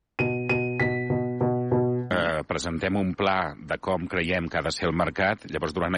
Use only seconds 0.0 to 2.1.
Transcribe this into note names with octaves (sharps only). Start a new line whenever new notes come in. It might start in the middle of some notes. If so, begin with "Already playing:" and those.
B2 D#7
B2 D#7
B2 B6
B2
B2
B2